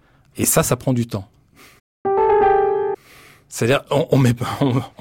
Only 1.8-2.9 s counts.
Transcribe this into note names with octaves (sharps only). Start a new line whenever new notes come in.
G4 G5
A4 A5
G#4 G#5
G4 G5